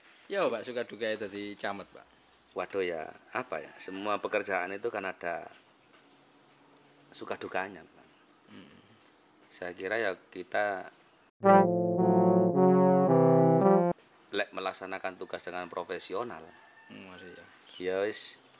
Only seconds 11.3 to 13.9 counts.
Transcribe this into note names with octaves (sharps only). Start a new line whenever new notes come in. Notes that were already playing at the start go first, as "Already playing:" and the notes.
A2 F3 G3
A2 F3 F#3
C#3 F#3
C3 E3
F3 G3